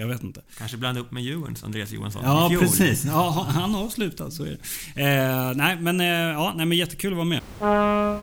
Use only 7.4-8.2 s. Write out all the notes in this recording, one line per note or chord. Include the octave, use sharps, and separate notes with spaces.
G#3